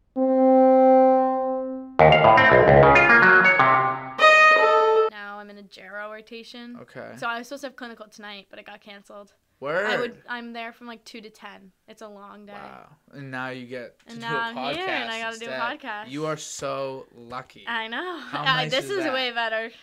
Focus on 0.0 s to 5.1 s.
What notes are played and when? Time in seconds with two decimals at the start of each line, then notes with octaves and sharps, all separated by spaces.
0.18 C4
1.99 D#2
2.12 F5
2.24 A2
2.37 C4
2.52 B1
2.68 C#2
2.83 C#3
2.95 F4
3.09 A#3
3.22 F#3
3.44 C#5
3.59 C3
4.19 D#5
4.58 A4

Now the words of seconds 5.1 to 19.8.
now I'm in a gero rotation. Okay. So I was supposed to have clinical tonight, but it got canceled. Word. I would. I'm there from like two to ten. It's a long day. Wow. And now you get to And do now a I'm podcast. here, and I gotta do a podcast. You are so lucky. I know. How nice this is is, way better.